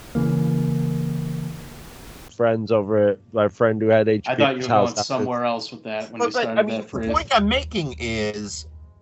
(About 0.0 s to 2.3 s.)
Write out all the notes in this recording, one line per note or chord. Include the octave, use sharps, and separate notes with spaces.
C#3 E3 A#3